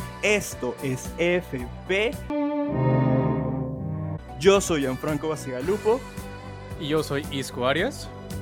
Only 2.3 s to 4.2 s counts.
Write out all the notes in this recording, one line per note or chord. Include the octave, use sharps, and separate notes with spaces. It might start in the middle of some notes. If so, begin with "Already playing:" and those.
Already playing: D4
D2 C3 D#3 D#4
G2 D#3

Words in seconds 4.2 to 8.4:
Yo soy Gianfranco Basigalupo. Y yo soy Isco Arias.